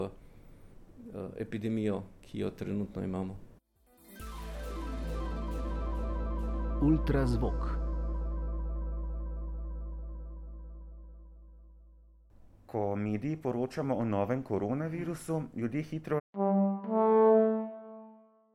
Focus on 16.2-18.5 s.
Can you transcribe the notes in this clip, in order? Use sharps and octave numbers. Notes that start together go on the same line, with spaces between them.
G3
A3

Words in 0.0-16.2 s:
uh, epidemijo, ki jo trenutno imamo. Ultrazvok. Ko mediji poročamo o novem koronavirusu, ljudje hitro